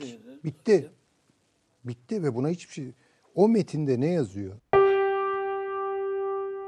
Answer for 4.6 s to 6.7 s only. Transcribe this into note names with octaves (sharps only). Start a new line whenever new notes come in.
G4